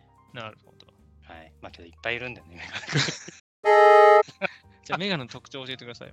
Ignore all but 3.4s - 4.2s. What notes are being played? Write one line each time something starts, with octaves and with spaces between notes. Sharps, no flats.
G#4 A4 D#5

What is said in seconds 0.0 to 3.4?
なるほど。はい。まあけどいっぱいいるんだよね、メガネ。